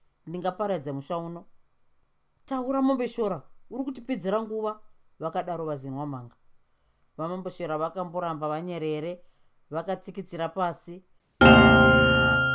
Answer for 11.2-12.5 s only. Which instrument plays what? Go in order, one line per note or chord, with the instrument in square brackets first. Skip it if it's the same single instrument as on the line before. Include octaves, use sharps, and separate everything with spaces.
[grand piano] A1 D#2 [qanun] C3 C5 [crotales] F6 F7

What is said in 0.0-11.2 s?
Ndingaparadze musha uno. Taura mombeshora uri kutipedzera nguva. Vakadaro vazinwa mhanga. Vamamboshera vakamboramba vanyerere vakatsikitsira pasi